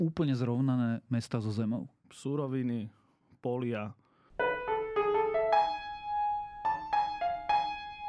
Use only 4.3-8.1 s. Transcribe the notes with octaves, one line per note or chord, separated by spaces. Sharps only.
B4
A4
G#4
A4
E5
G#5
A5
G#5
F5
G#5